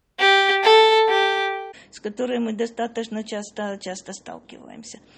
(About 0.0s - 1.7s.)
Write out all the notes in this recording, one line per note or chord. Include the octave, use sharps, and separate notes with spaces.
G4
A4
G4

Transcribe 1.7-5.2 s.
с которой мы достаточно часто, часто сталкиваемся.